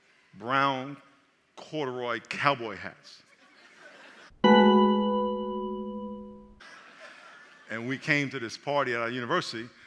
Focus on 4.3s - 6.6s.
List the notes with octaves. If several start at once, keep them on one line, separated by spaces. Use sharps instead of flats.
G#3 A3 F#4 B4 B5 F#7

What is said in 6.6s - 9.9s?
and we came to this party at our university